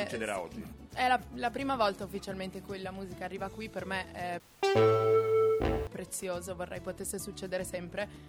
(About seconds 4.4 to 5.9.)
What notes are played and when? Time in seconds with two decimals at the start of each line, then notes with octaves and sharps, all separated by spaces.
4.63 G4
4.75 A2 A4
5.60 A1 D#2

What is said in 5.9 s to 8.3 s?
prezioso, vorrei potesse succedere sempre.